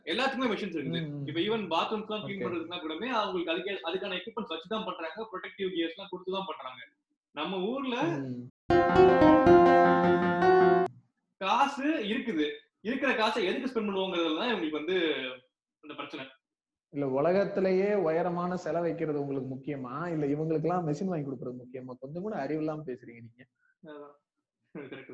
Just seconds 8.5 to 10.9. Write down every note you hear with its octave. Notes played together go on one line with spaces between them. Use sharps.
C4 F4
F3
F#4
C4
D#4
C4
F3 F4
C4
F3
F3
F3
F#4
F3